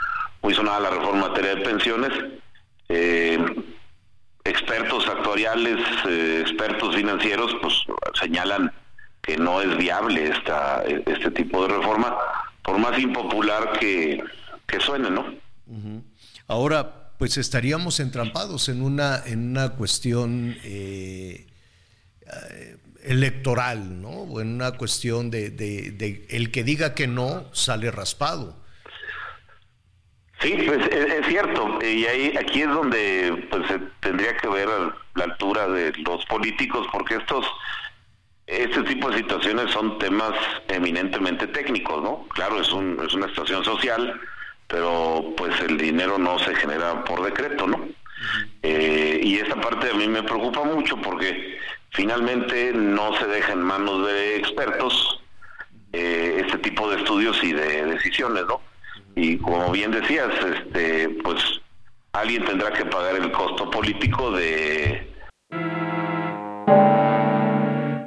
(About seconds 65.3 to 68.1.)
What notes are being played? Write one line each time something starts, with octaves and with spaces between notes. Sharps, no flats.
G#2 E3 E4 F4
A2 D3 G#3 A#3 C#4 D5 G5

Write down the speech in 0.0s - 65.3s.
muy sonada la reforma en materia de pensiones. Eh, expertos actuariales, eh, expertos financieros, pues señalan que no es viable esta, este tipo de reforma, por más impopular que, que suene, ¿no? Ahora, pues estaríamos entrampados en una, en una cuestión eh, electoral, ¿no? O en una cuestión de, de el que diga que no sale raspado. Sí, pues es, cierto, y ahí aquí es donde pues se tendría que ver la altura de los políticos, porque estos este tipo de situaciones son temas eminentemente técnicos, ¿no? Claro, es, un, es una situación social, pero pues el dinero no se genera por decreto, ¿no? Eh, y esa parte a mí me preocupa mucho porque finalmente no se deja en manos de expertos eh, este tipo de estudios y de decisiones, ¿no? Y como bien decías, este, pues alguien tendrá que pagar el costo político de,